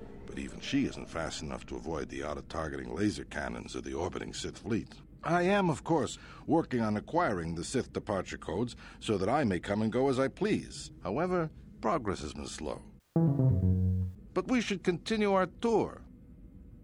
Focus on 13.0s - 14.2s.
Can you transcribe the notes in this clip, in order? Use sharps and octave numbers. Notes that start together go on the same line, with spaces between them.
E3
C#3
C3
F#2
F#2